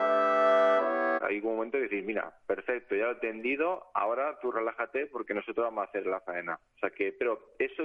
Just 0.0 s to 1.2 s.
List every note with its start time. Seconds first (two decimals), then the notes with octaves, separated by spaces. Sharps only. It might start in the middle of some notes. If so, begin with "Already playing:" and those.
Already playing: A3 D4 G4 B4 E5
0.78 B3 E4 G4 C#5